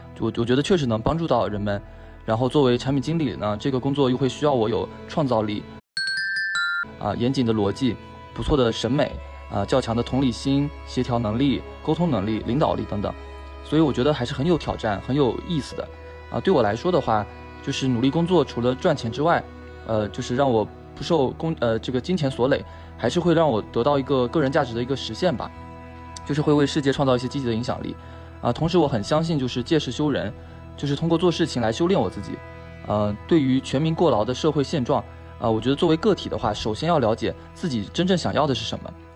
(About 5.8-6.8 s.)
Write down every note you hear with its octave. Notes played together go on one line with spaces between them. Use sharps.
G6
G6
A6
A6
F6